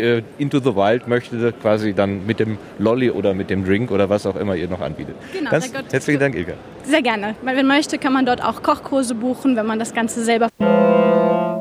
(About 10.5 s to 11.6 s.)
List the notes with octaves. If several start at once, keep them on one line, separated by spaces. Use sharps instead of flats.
A2 F3 G#3 E4 B4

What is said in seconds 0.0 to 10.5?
äh, into the wild möchte, quasi dann mit dem Lolly oder mit dem Drink oder was auch immer ihr noch anbietet. Genau, Ganz herzlichen Dank, Ilka. Sehr gerne. Weil wenn man möchte, kann man dort auch Kochkurse buchen, wenn man das Ganze selber